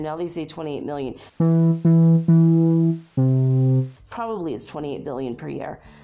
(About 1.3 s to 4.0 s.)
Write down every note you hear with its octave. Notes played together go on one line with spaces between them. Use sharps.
E3
E3
E3
C3